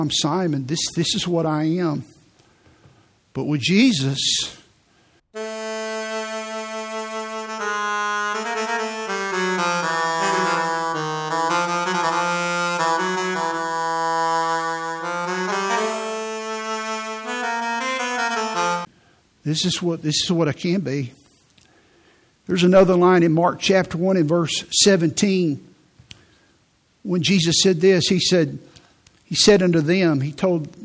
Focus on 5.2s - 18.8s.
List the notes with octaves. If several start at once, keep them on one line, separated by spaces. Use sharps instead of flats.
A3
A3
G#3
A3
A#3
A3
A#3
A3
G3
F#3
F3
E3
G3
F#3
F3
E3
D#3
E3
F3
F3
F#3
F3
E3
F3
E3
F#3
F#3
E3
E3
F3
F#3
G#3
G3
A#3
A3
B3
A#3
A#3
C4
B3
A#3
A#3
A3
F3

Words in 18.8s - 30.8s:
this is what this is what I can be. There's another line in Mark chapter 1 and verse 17. When Jesus said this, he said, he said unto them, He told